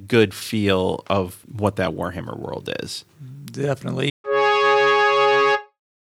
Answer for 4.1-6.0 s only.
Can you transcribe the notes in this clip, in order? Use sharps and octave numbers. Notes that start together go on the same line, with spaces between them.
G#4 C#5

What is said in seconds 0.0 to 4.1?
good feel of what that Warhammer world is. Definitely,